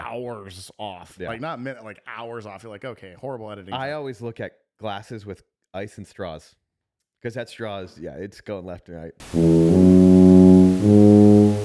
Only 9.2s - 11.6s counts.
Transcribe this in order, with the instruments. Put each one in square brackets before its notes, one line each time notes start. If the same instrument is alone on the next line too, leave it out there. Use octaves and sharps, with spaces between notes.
[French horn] E2
F#2
G#2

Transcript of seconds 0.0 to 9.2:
hours off, yeah. like not minute, like hours off. You're like, okay, horrible editing. I always look at glasses with ice and straws because that straws, yeah, it's going left and right.